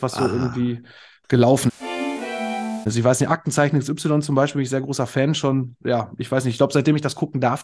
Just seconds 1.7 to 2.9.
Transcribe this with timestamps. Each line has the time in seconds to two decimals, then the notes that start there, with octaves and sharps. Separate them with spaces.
1.80 C4 F4 A4 D5 F5
2.00 C#4
2.18 A#3 F#4 B4 E5 G5
2.37 A3
2.56 A3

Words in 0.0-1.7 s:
was so ah. irgendwie gelaufen